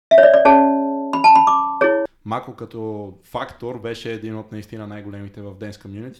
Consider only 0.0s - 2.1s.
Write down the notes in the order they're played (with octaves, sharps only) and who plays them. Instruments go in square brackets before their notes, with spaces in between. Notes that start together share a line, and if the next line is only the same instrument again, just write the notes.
[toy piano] E5
C#5
D5
D5
C#4 G#4 C#5 A5
B5
A5
B5
D6
E4 G#4 C#5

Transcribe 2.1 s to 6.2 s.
Мако като фактор беше един от наистина най-големите в Dance Community.